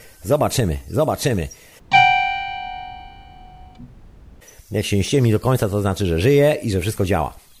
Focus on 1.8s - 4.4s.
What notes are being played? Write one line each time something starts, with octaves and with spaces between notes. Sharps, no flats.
F#5 G5 A#5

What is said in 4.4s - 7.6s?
Jak się ściemni do końca, to znaczy, że żyje i że wszystko działa.